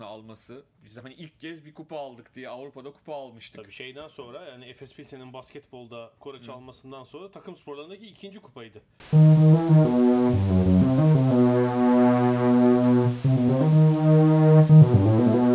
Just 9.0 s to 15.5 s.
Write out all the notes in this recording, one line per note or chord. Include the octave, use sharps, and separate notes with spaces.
D#3
D#3
E3
D#3
B2
G2
F#2
F#2
C3
D#3
C3
B2
C3
B2
C3
D#3
D#3
D#3
B2
G2
A2
B2
A2
B2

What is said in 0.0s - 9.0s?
alması. Biz hani ilk kez bir kupa aldık diye Avrupa'da kupa almıştık. Tabii şeyden sonra yani Efes Pilsen'in basketbolda Kore çalmasından sonra takım sporlarındaki ikinci kupaydı.